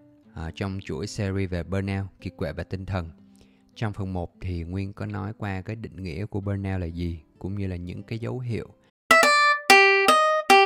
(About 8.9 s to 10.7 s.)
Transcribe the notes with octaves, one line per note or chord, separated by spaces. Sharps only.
E5
D5
G4
D#5
G4